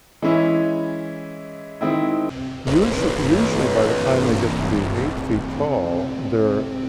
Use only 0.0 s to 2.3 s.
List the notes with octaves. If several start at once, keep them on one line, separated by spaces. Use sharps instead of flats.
E3 G#3 C#4 E4
D#3 G#3 C4 E4